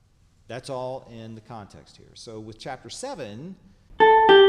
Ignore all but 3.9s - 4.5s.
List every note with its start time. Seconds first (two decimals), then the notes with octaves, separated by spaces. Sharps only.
4.00 A4
4.29 G4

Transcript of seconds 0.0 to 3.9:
That's all in the context here. So, with chapter 7,